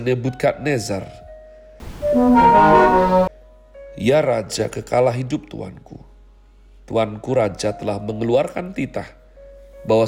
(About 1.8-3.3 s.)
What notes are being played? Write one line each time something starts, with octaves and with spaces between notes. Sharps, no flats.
D5
B3
D2 F3 A#4 A#5
D#3 G#3
B2 F#4
F#3